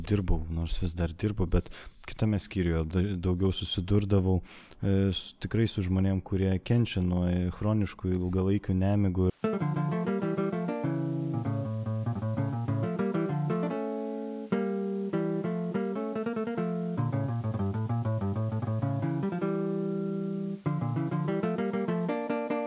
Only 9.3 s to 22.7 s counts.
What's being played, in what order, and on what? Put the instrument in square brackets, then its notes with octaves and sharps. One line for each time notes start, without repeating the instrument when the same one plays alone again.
[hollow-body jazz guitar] A3
G3
D3 F3
D3 F3
F3 A3
G3 A#3
E3 G3
E3 G3
F3 A3
A#3 D4
C#3 E3
A#2
A2 C#3
A2
A2
A#2
G2
A2
A2 C#3
A#2
A2 C#3
F3 A3
G3 A#3
E3 G3
D3 F3
F3 A3
D4
A3 C#4
G3 A#3
E3 G3
F3 A3
G3 A#3
A3 C#4
A3
A#3
A3
A#3
F3 A3
A#2 D3
A2 C#3
A#2
A2
A2
G2
A2
A#2
A2
G2
A2
A2
A#2
A2
A2 C#3
C#3 E3
G3
F3
E3 G3
D3 F3
A#2 D3
C#3 E3
D3 F3
E3 G3
F3 A3
G3 A#3
G3 A#3
F3 A3
A#3 D4
A#3 D4
A#3 D4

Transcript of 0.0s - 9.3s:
dirbau, nors vis dar dirbu, bet kitame skyriuje daugiau susidurdavau e, tikrai su žmonėm, kurie kenčia nuo chroniškų ilgalaikių nemigų